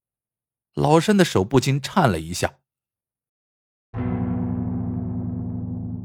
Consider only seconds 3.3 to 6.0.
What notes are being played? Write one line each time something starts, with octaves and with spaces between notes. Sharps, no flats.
A1 F2 B2 F#3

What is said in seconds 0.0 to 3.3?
老山的手不禁颤了一下。